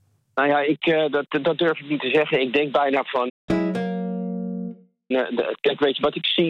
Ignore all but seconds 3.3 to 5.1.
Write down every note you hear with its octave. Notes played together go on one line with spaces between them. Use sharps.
F#3 G#3 E4
A#3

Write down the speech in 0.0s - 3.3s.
Nou ja, ik, eh, dat, dat durf ik niet te zeggen. Ik denk bijna van...